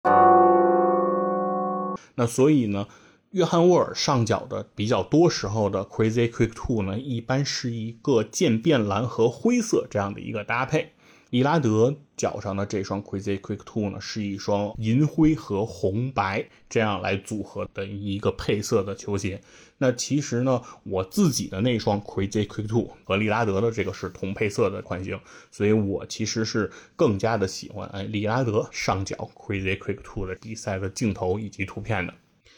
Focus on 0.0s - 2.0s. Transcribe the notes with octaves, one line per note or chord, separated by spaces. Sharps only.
G2 F3 F#4